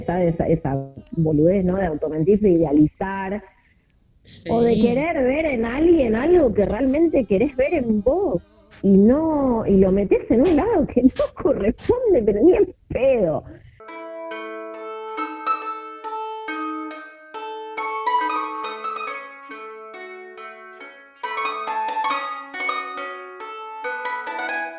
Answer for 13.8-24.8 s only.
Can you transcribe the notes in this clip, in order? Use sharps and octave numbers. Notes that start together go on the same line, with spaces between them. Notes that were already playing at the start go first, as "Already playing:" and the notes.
Already playing: A3
E4
A3
A4
D#4 E6
E6
A4
A4
D#4
D#4
A4
A4 C#6
B5
D#4
D#6
C#6
A3 D#6
E6
D#6
C#4 C#6
A3
F#4
A3
C#4
A3 B5
C#6
D#6
G#4 A5
A5
C#6
C#4 D#6
F#4
C#6
D#6
C#4
A4
B3
B5
E4 A5
F#5
G#5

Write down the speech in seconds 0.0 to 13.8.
está esa, esa boludez, ¿no? De automentirse, idealizar, Sí. o de querer ver en alguien algo que realmente querés ver en vos y no y lo metés en un lado que no corresponde pero ni en pedo